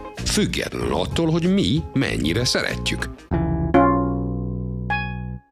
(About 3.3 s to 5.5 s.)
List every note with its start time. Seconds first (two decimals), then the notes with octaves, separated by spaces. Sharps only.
3.31 F1 C#2 E3
3.74 B1 C#4 F4
4.90 G#5